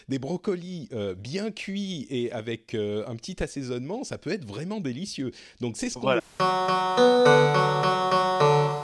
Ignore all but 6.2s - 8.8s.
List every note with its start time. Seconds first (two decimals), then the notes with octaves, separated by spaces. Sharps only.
6.40 F#3
6.69 F#3
6.97 B3
7.26 D3 F#5
7.55 F#3
7.83 F#3
8.12 F#3
8.40 D3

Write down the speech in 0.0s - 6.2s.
des brocolis euh, bien cuits et avec euh, un petit assaisonnement, ça peut être vraiment délicieux. Donc c'est ce qu'on